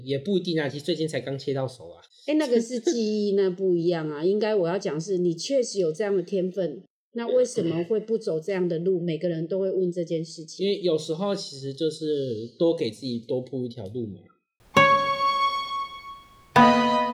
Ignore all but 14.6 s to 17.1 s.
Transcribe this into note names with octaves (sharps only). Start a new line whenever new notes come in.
C#5 C#6
A#3 B3 D#5 F5 B5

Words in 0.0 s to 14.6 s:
也不一定啊，其实最近才刚切到手啊。哎，那个是记忆，那不一样啊。应该我要讲是你确实有这样的天分，那为什么会不走这样的路？每个人都会问这件事情。因为有时候其实就是多给自己多铺一条路嘛。